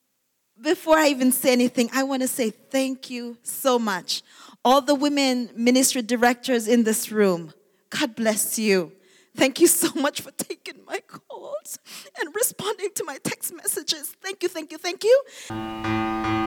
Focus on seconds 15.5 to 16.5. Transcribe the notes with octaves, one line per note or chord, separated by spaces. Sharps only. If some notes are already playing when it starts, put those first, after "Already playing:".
Already playing: A2
A2
A2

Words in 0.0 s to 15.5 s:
before I even say anything, I want to say thank you so much. All the women ministry directors in this room, God bless you. Thank you so much for taking my calls and responding to my text messages. Thank you, thank you, thank you.